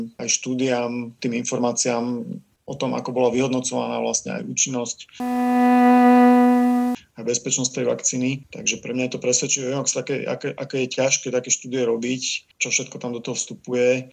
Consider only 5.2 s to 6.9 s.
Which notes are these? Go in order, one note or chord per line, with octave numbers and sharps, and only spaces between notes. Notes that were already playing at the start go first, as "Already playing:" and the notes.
Already playing: B3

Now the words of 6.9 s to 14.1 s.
a bezpečnosť tej vakcíny. Takže pre mňa je to presvedčivé, aké, aké, aké je ťažké také štúdie robiť, čo všetko tam do toho vstupuje.